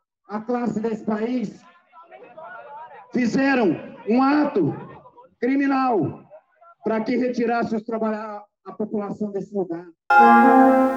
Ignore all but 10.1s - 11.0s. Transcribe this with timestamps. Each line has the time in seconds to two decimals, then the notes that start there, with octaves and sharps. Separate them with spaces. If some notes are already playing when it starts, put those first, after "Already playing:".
Already playing: F4 G#4 C5
10.19 A#3
10.43 C4
10.66 C4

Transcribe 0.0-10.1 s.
a classe desse país, fizeram um ato criminal para que retirasse os trabalhadores, a população desse lugar